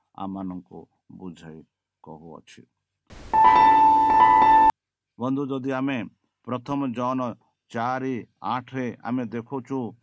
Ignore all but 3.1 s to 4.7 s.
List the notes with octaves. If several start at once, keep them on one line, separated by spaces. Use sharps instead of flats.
A5
B5
A5
A5
B5
A5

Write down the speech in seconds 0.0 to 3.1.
ଆମମାନଙ୍କୁ ବୁଝାଇ କହୁଅଛି।